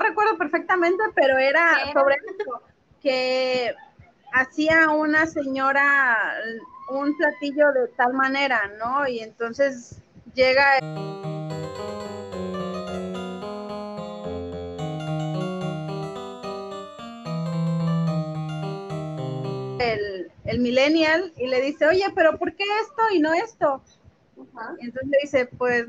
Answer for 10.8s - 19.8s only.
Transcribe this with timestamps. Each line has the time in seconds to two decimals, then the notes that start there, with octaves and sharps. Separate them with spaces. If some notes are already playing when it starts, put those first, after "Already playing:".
Already playing: D#3 A#4
10.96 G3
11.24 D#3
11.50 G2 B4
11.63 C5
11.75 G#3 B4
11.88 C5
12.00 B4
12.05 G2
12.32 F#2 C5
12.54 D5
12.60 F3
12.74 D#5
12.87 F#2 F5
12.94 E5
13.14 B3 F5
13.42 G#3
13.69 G#3
13.97 F3
14.24 F2
14.52 F2
14.79 D#3 F#5
15.00 F5
15.07 D#3
15.20 F#5
15.34 F#3
15.41 F5
15.61 D#3 F5
15.88 G3
16.03 E5
16.16 B3
16.43 G3 D#5
16.71 D4
16.99 A#3
17.25 E3 D#5
17.46 C5
17.53 E3
17.67 C5
17.80 E3
17.87 D5
18.07 D#3 D#5
18.35 D#3
18.49 F5
18.63 G3
18.90 D#3 E5
19.18 C3
19.44 G3